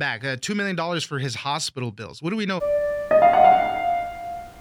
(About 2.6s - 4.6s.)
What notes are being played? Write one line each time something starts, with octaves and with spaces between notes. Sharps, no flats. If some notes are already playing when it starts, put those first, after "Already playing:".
Already playing: D5
D#5
F5
F#5
F5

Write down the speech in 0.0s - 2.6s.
back. Uh, $2 million for his hospital bills. What do we know